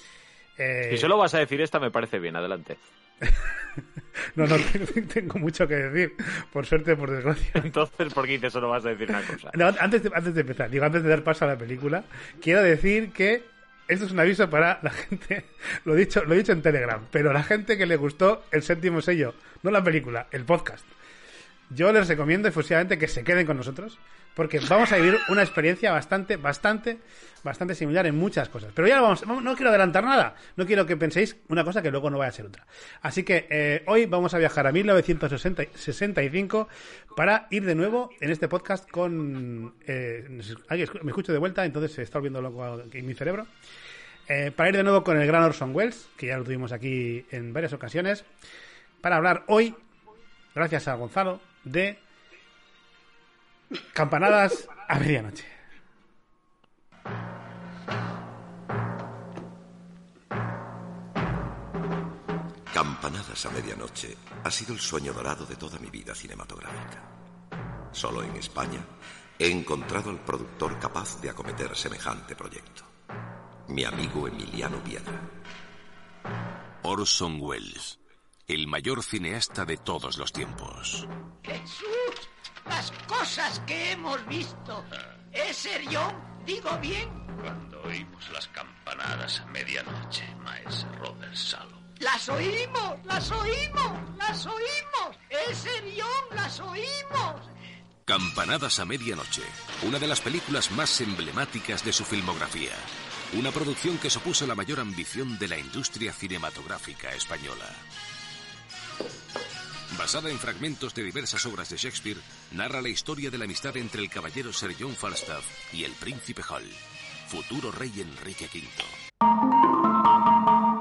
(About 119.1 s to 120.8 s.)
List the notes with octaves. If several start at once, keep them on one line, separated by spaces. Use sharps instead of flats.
A3 A#5 D6
C4 A5
A#5
E4 C6
D6
A3 C6 E6
A3 A#5 D6
A3 A#5 D6
A3 A#5 D6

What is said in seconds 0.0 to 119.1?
Eh, Si solo vas a decir esta, me parece bien, adelante. No, no, tengo mucho que decir. Por suerte, por desgracia. Entonces, ¿por qué dices solo vas a decir una cosa? No, antes, de, antes de empezar, digo, antes de dar paso a la película, quiero decir que esto es un aviso para la gente, lo he dicho, lo he dicho en Telegram, pero la gente que le gustó el séptimo sello, no la película, el podcast. Yo les recomiendo efusivamente que se queden con nosotros, porque vamos a vivir una experiencia bastante, bastante, bastante similar en muchas cosas. Pero ya vamos, no quiero adelantar nada, no quiero que penséis una cosa que luego no vaya a ser otra. Así que eh, hoy vamos a viajar a 1965 para ir de nuevo en este podcast con... Eh, me escucho de vuelta, entonces se está volviendo loco en mi cerebro. Eh, para ir de nuevo con el gran Orson Welles, que ya lo tuvimos aquí en varias ocasiones, para hablar hoy, gracias a Gonzalo, de campanadas a medianoche. Campanadas a medianoche ha sido el sueño dorado de toda mi vida cinematográfica. Solo en España he encontrado al productor capaz de acometer semejante proyecto. Mi amigo Emiliano Piedra. Orson Welles, el mayor cineasta de todos los tiempos. Jesús, las cosas que hemos visto. ¿Es serión? ¿Digo bien? Cuando oímos las campanadas a medianoche, maestro Robert Salo. ¡Las oímos! ¡Las oímos! ¡Las oímos! ¿Es serión? ¡Las oímos! Campanadas a medianoche, una de las películas más emblemáticas de su filmografía. Una producción que supuso la mayor ambición de la industria cinematográfica española. Basada en fragmentos de diversas obras de Shakespeare, narra la historia de la amistad entre el caballero Sir John Falstaff y el príncipe Hall, futuro rey Enrique V,